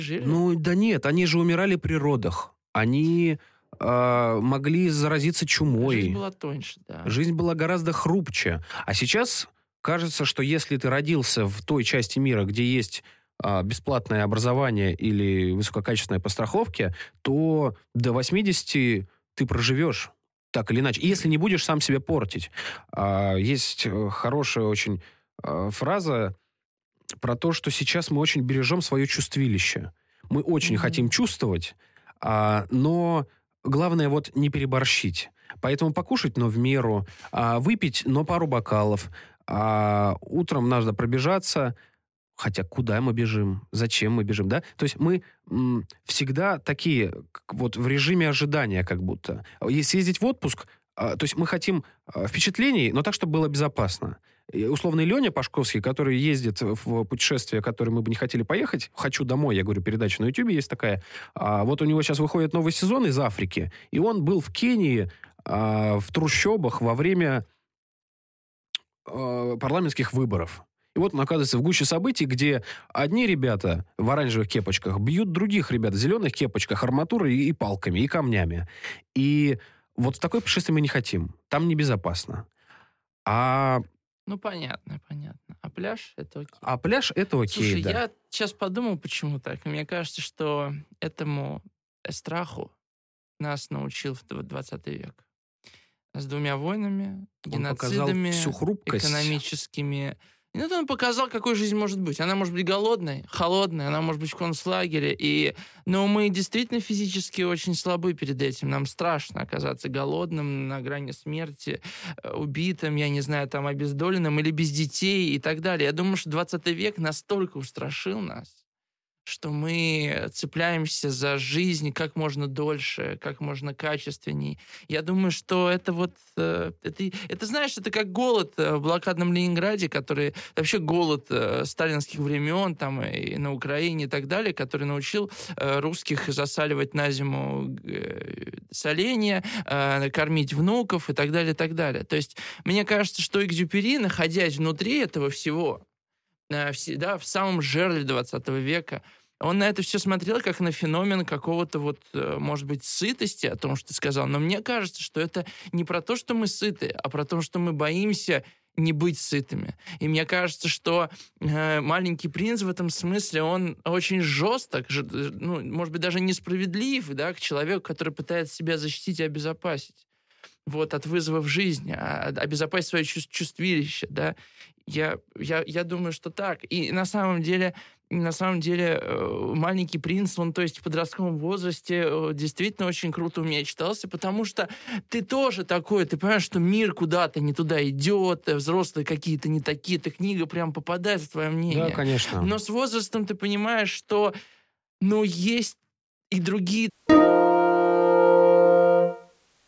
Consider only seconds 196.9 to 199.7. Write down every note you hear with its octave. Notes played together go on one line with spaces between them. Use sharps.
F3 D#4 A#4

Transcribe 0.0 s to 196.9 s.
жили. Ну, да нет, они же умирали при родах. Они э, могли заразиться чумой. Жизнь была тоньше, да. Жизнь была гораздо хрупче. А сейчас кажется, что если ты родился в той части мира, где есть а, бесплатное образование или высококачественная по страховке, то до 80 ты проживешь так или иначе. Если не будешь сам себя портить. А, Есть э, хорошая очень э, фраза про то, что сейчас мы очень бережем свое чувствилище. Мы очень Мгм. хотим чувствовать, а, но главное вот не переборщить. Поэтому покушать, но в меру, а, выпить, но пару бокалов. А, утром надо пробежаться, хотя куда мы бежим, зачем мы бежим, да? То есть мы м, всегда такие, вот в режиме ожидания как будто. Если съездить в отпуск, а, то есть мы хотим а, впечатлений, но так, чтобы было безопасно. И условный Леня Пашковский, который ездит в путешествие, которое мы бы не хотели поехать, «Хочу домой», я говорю, передача на YouTube есть такая. А, вот у него сейчас выходит новый сезон из Африки, и он был в Кении а, в трущобах во время а, парламентских выборов. И вот он оказывается в гуще событий, где одни ребята в оранжевых кепочках бьют других ребят в зеленых кепочках арматурой и палками, и камнями. И вот в такое путешествие мы не хотим. Там небезопасно. А, Ну, понятно, понятно. А пляж— это окей. а пляж это окей, Слушай, да. я сейчас подумал, почему так. Мне кажется, что этому страху нас научил в 20 век. С двумя войнами, Он геноцидами, всю хрупкость. экономическими. И ну, он показал, какой жизнь может быть. Она может быть голодной, холодной, она может быть в концлагере. И... Но мы действительно физически очень слабы перед этим. Нам страшно оказаться голодным, на грани смерти, э, убитым, я не знаю, там, обездоленным или без детей и так далее. Я думаю, что 20 век настолько устрашил нас, что мы цепляемся за жизнь как можно дольше, как можно качественней. Я думаю, что это вот... э, Это, это знаешь, это как голод э, в блокадном Ленинграде, который... Вообще голод э, сталинских времен там и на Украине и так далее, который научил русских засаливать на зиму соленья, кормить внуков и так далее, и так далее. То есть мне кажется, что Экзюпери, находясь внутри этого всего, э, все- да, в самом жерле 20 века, он на это все смотрел как на феномен какого-то вот, э, может быть, сытости, о том, что ты сказал. Но мне кажется, что это не про то, что мы сыты, а про то, что мы боимся не быть сытыми. И мне кажется, что э, маленький принц в этом смысле, он очень жесток, ж- ну, может быть, даже несправедлив, да, к человеку, который пытается себя защитить и обезопасить вот, от вызовов жизни, а- обезопасить свое чувс- чувствилище, да. Я, я, я думаю, что так. И на самом деле, на самом деле, э, маленький принц, он, то есть в подростковом возрасте э, действительно очень круто у меня читался, потому что ты тоже такой, ты понимаешь, что мир куда-то не туда идет, э, взрослые какие-то не такие, эта книга прям попадает в твое мнение. Да, конечно. Но с возрастом ты понимаешь, что ну, есть и другие